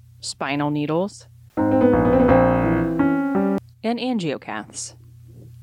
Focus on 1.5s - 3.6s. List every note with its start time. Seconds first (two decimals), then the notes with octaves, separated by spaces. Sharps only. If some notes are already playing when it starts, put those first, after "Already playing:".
1.57 G#2 C4
1.71 C4
1.81 B3
1.93 A#1
2.05 B3
2.13 C4
2.20 B3
2.28 A#1 C4
2.63 E3
2.99 C#4
3.35 G3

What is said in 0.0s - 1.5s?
spinal needles,